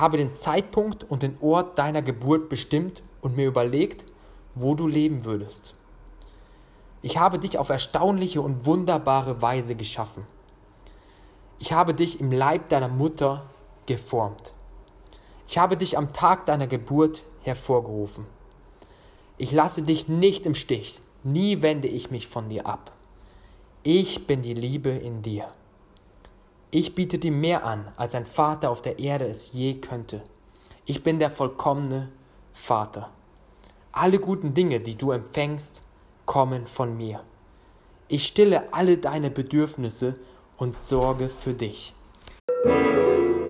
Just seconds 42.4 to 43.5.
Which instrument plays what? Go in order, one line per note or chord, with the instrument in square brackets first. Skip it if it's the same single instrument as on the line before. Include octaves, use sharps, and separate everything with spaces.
[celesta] B4
[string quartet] E2 C#3 E3 G3 B3 [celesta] A#4
[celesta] A4
A4
G#4
F#4
F4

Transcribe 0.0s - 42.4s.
habe den Zeitpunkt und den Ort deiner Geburt bestimmt und mir überlegt, wo du leben würdest. Ich habe dich auf erstaunliche und wunderbare Weise geschaffen. Ich habe dich im Leib deiner Mutter geformt. Ich habe dich am Tag deiner Geburt hervorgerufen. Ich lasse dich nicht im Stich, nie wende ich mich von dir ab. Ich bin die Liebe in dir. Ich biete dir mehr an, als ein Vater auf der Erde es je könnte. Ich bin der vollkommene Vater. Alle guten Dinge, die du empfängst, kommen von mir. Ich stille alle deine Bedürfnisse und sorge für dich.